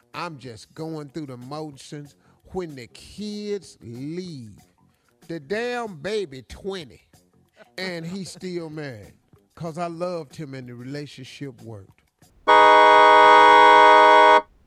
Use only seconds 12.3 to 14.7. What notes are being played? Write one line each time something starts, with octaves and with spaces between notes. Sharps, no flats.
D#4 G#4 B4 D#5 C#6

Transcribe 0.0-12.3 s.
I'm just going through the motions. When the kids leave, the damn baby 20, and he's still married. Cause I loved him and the relationship worked.